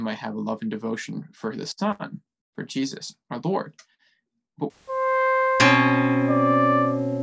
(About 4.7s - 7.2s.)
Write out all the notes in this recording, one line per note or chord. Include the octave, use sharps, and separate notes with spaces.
C5
B2 C4 C#4
D5